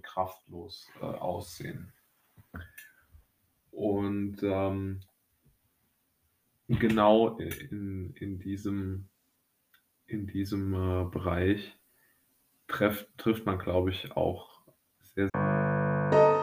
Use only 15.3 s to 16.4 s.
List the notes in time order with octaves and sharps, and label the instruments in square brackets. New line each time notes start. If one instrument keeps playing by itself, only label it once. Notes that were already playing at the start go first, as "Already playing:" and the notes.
[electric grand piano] G1
[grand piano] A4 D#5 A#5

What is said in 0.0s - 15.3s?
kraftlos äh, aussehen. Und ähm, genau in, in diesem, in diesem äh, Bereich treff, trifft man, glaube ich, auch sehr,